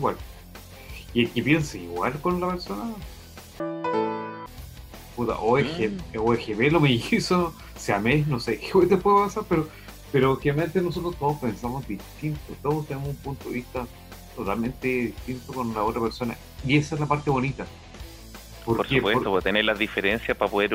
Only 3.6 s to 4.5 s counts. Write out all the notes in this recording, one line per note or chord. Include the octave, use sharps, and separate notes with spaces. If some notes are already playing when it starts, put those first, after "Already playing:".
Already playing: E3 D5
B4
A2 A4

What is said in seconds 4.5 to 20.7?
puta, o es, mm. o es gemelo, mellizo, sea mes, no sé qué te puede pasar, pero, pero obviamente nosotros todos pensamos distinto, todos tenemos un punto de vista totalmente distinto con la otra persona. Y esa es la parte bonita. ¿Por, Por supuesto, Por... tener las diferencias para poder